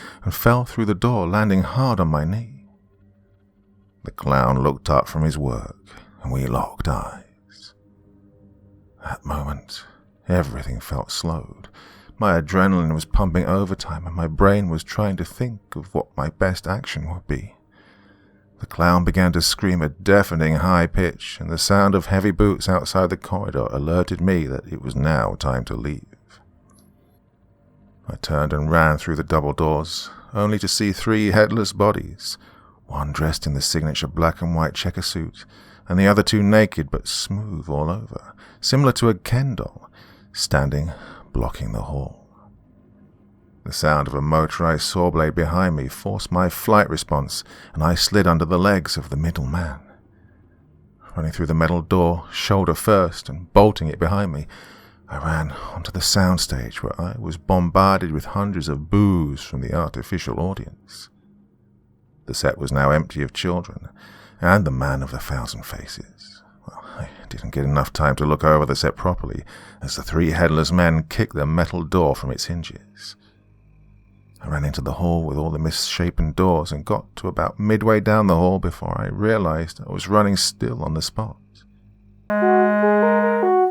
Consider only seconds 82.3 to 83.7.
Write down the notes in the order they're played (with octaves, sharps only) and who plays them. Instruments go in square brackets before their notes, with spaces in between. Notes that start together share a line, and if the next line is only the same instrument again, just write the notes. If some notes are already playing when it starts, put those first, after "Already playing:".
Already playing: [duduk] G#3
[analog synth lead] F#4
G#4
A#4
A#4
F#4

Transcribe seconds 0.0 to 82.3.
and fell through the door, landing hard on my knee. The clown looked up from his work, and we locked eyes. That moment, everything felt slowed. My adrenaline was pumping overtime, and my brain was trying to think of what my best action would be. The clown began to scream a deafening high pitch, and the sound of heavy boots outside the corridor alerted me that it was now time to leave. I turned and ran through the double doors, only to see three headless bodies, one dressed in the signature black and white checker suit, and the other two naked but smooth all over, similar to a Ken doll, standing blocking the hall. The sound of a motorized saw blade behind me forced my flight response, and I slid under the legs of the middle man. Running through the metal door, shoulder first, and bolting it behind me, I ran onto the soundstage where I was bombarded with hundreds of boos from the artificial audience. The set was now empty of children and the man of a thousand faces. Well, I didn't get enough time to look over the set properly as the three headless men kicked the metal door from its hinges. I ran into the hall with all the misshapen doors and got to about midway down the hall before I realized I was running still on the spot.